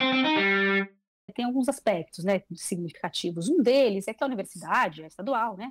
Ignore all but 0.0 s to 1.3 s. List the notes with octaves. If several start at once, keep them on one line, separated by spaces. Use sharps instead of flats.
C4
C4
D#4
G3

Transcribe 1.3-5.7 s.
tem alguns aspectos, né, significativos. Um deles é que a universidade é estadual, né?